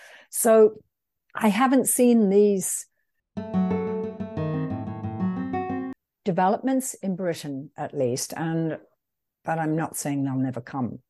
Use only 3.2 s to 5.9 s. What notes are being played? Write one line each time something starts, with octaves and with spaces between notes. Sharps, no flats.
A3
F#3
A4
A3
A3
A3
D#3
C4
A2
A2
A2
F#3
C4
F#4
C4